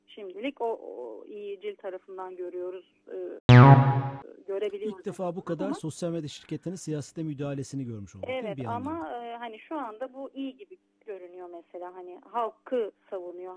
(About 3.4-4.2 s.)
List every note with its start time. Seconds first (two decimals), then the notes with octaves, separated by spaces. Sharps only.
3.49 B2
3.63 C#3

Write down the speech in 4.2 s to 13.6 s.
görebiliyoruz. İlk defa bu kadar Ama- sosyal medya şirketlerinin siyasete müdahalesini görmüş olduk. Evet bir ama e, hani şu anda bu iyi gibi görünüyor mesela hani halkı savunuyor